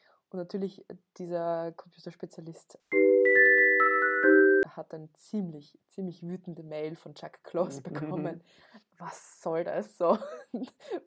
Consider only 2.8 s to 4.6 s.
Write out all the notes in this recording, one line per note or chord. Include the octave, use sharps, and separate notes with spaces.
D#4 G4 B4 C7
B6
A6
B6
B6
E6
F#6
D#4 G4 C5 G6